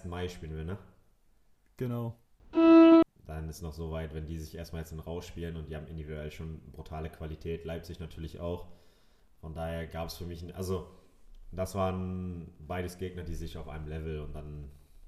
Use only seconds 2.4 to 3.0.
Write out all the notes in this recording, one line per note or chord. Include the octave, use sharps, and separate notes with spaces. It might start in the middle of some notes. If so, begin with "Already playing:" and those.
E4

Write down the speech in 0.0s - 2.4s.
Mai spielen wir, ne? Genau.